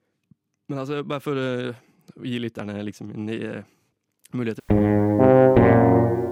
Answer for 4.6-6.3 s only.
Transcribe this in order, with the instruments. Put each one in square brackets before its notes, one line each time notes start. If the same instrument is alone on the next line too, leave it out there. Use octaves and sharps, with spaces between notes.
[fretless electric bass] G#2
[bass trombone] C3
[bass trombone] F#2 [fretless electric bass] A#2